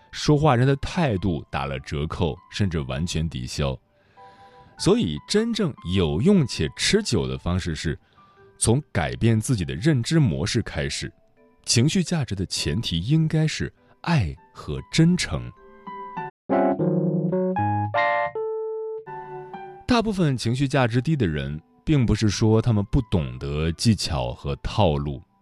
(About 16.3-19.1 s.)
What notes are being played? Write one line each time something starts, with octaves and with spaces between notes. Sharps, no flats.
G3 C4 C#4 F4 E5 F#5
D#3 F3 F#3
F#3
G#2 G#5
D5 F5 A5 C6 A#6 C7
A4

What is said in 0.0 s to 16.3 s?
说话人的态度打了折扣，甚至完全抵消。所以，真正有用且持久的方式是，从改变自己的认知模式开始。情绪价值的前提应该是爱和真诚。